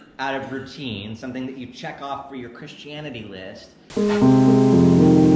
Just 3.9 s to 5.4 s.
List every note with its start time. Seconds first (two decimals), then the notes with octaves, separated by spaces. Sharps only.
3.96 G#3
4.21 C3
4.47 G#3
4.73 F2
4.98 D#3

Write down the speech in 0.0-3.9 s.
out of routine, something that you check off for your Christianity list,